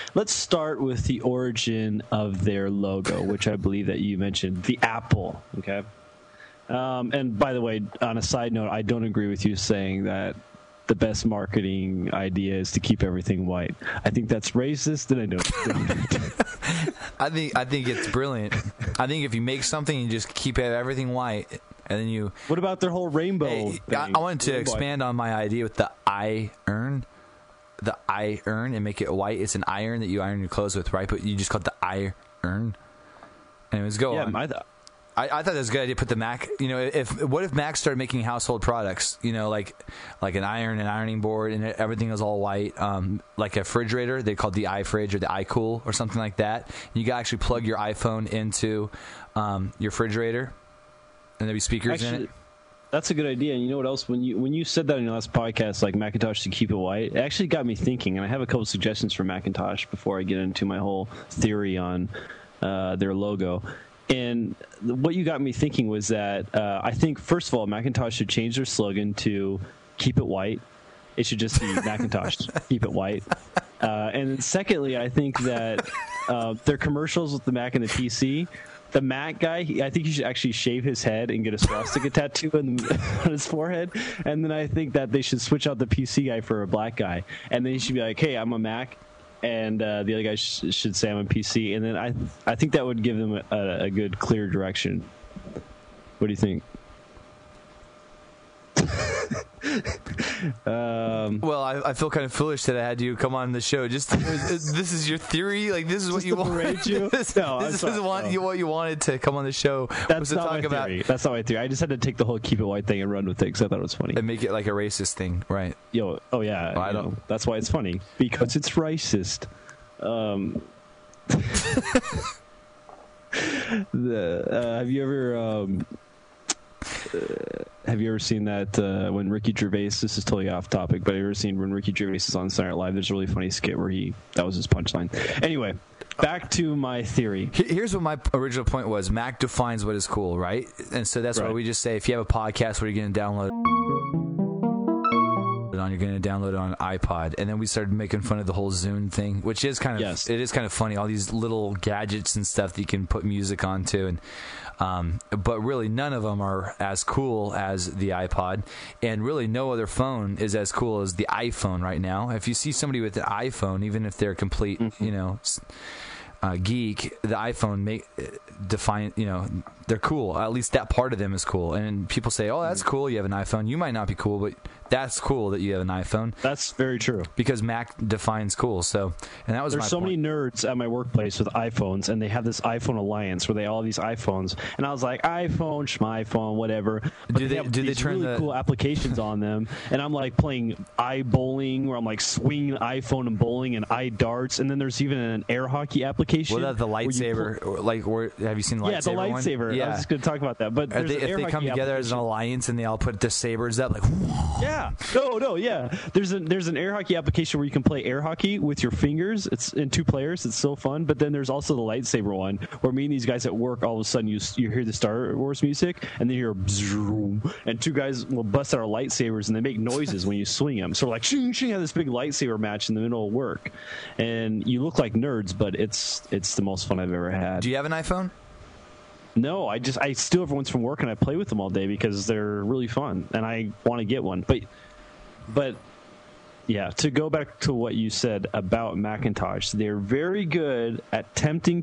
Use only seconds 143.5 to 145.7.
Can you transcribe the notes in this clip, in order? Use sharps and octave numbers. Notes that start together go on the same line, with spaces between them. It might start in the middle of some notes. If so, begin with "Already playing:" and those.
Already playing: A#3
E2 C#6
C#3
E3
G3
A#3
E4
E6
A#2 C#6
G3